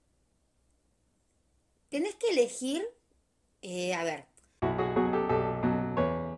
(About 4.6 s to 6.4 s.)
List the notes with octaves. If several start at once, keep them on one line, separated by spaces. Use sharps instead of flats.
B1 E4 F#4
F#4 G#4
B2 F#3 F#4 G#4
G4 A4
B1 G4 A4
B2 F#3
E2 B4 C#5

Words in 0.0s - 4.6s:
tenés que elegir, eh, a ver,